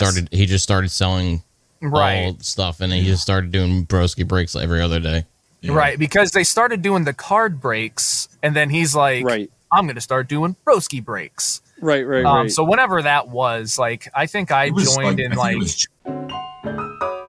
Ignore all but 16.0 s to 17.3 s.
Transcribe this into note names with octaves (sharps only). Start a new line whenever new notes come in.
D3 C4 C#4 F#4
F#5 C6 F7
E1 D2 A2 G#4 D5 G6
D#6 E6
F#4 C#5 B5 D6 D#6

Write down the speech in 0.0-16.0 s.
started he just started selling right. all stuff, and then he just started doing broski breaks every other day. Yeah. Right, because they started doing the card breaks and then he's like Right. I'm going to start doing Broski breaks. Right, right, Um, right. so whenever that was, like I think I joined like, in I like it was